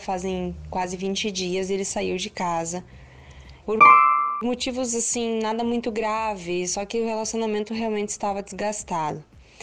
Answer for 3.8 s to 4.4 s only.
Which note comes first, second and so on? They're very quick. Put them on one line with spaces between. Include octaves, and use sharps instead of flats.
D6 C6 E6